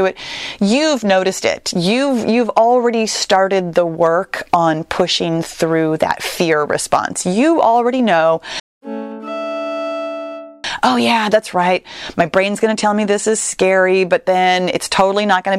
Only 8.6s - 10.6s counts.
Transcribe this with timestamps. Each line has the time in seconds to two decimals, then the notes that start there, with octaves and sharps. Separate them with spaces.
8.84 A3 C#4
9.22 D4 E5